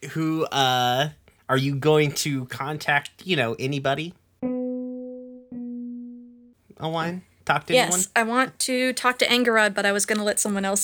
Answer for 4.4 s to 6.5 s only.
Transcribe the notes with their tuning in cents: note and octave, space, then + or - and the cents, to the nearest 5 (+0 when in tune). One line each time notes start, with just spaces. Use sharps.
B3 +30
B3 -35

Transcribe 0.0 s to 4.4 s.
Who uh are you going to contact? You know anybody?